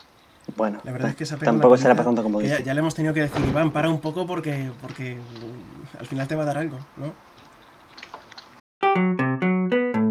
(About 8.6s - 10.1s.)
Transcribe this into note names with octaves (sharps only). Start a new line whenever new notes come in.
G4
F#3
C3
F#3
B3
A2